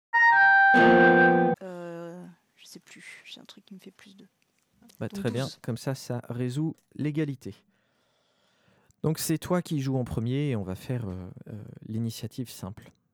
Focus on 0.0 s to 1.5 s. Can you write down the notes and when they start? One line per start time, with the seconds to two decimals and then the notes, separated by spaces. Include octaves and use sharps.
0.14 A#5
0.33 G5
0.74 F3 A#3 B3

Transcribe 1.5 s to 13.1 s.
euh, je sais plus, j'ai un truc qui me fait plus 2. Bah, très bien, 12. comme ça, ça résout l'égalité. Donc c'est toi qui joues en premier et on va faire euh, euh, l'initiative simple.